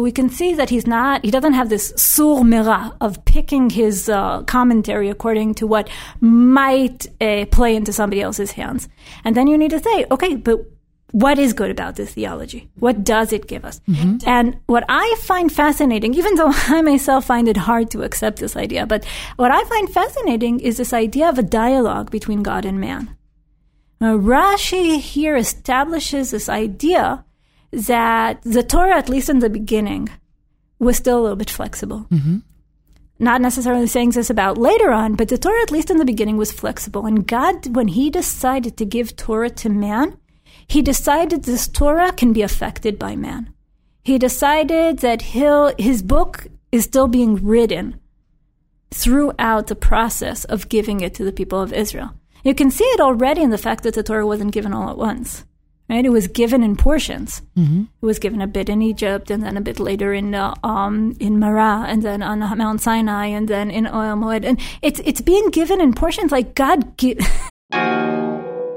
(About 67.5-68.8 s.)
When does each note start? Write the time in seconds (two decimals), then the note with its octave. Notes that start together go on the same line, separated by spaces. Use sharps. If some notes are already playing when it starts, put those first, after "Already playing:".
67.72 D#2 F3 F#4 G#5
68.44 B4